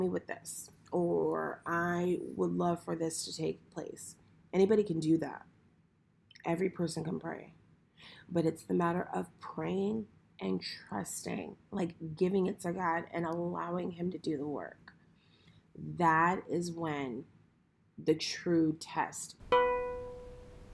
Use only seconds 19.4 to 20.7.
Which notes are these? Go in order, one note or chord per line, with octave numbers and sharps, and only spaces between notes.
B4